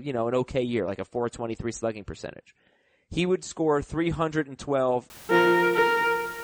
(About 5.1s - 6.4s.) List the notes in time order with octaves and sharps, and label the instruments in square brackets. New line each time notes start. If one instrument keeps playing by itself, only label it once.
[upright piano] F3 F4 [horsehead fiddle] A#4
[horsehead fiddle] A#4